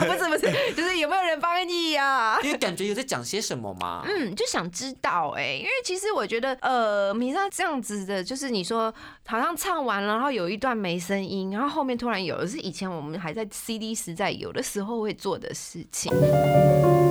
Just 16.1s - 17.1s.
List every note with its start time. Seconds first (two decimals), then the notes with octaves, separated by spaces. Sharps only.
16.11 D2 C#3 F#3 B4
16.22 D5
16.33 F5
16.44 F5
16.54 D2 C#3 F#3 D5
16.69 C#5
16.84 F4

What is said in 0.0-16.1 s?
不是不是，就是有没有人帮译啊？因为感觉有在讲些什么嘛。嗯，就想知道哎、因为其实我觉得，呃，米莎这样子的，就是你说 好像唱完了，然后有一段没声音，然后后面突然有的是以前我们还在 CD 时代有的时候会做的事情。